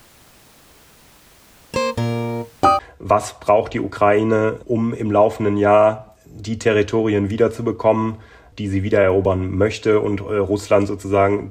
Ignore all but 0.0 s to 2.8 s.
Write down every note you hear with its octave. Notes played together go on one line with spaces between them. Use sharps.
A#3 C5
A#2 A#4
D5 G5 D#6